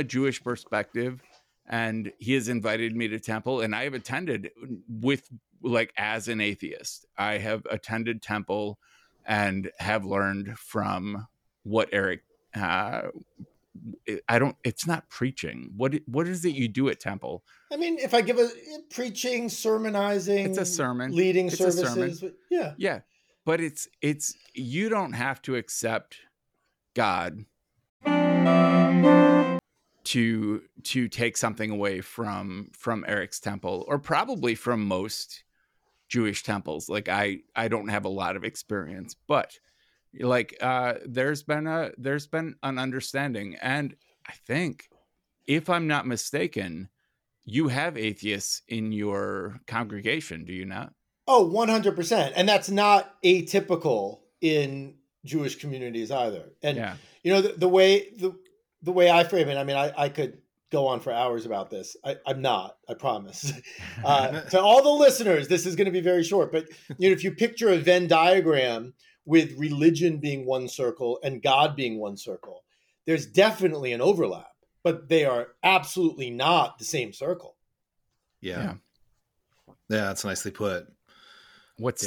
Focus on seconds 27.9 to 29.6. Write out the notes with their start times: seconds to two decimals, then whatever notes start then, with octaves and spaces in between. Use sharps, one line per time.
28.06 F3 G#3 C4 D4
28.46 B3 D5 E5
29.03 B3 D4 E4 C5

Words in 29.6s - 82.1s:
to to take something away from from eric's temple or probably from most jewish temples like i i don't have a lot of experience but like uh there's been a there's been an understanding and i think if i'm not mistaken you have atheists in your congregation do you not? Oh 100% and that's not atypical in jewish communities either. And yeah. you know the, the way the the way i frame it i mean i, I could go on for hours about this. I, i'm not i promise. Uh, to all the listeners this is going to be very short but you know if you picture a venn diagram with religion being one circle and god being one circle there's definitely an overlap but they are absolutely not the same circle yeah. Yeah. yeah that's nicely put What's